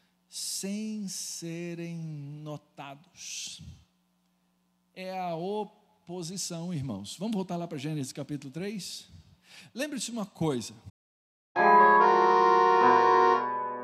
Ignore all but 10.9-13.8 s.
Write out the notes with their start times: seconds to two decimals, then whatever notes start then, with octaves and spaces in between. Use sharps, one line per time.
11.56 F3 G3 G#3 G#5
11.79 C#5
12.00 F4 F#4 A#4
12.81 B2 B3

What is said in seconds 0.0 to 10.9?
sem serem notados. É a oposição, irmãos. Vamos voltar lá para Gênesis capítulo 3? Lembre-se uma coisa: